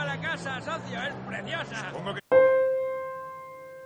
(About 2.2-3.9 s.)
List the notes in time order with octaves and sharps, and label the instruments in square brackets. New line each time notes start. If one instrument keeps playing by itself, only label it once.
[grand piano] C5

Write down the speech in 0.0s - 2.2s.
la casa, socio. Es preciosa. Supongo que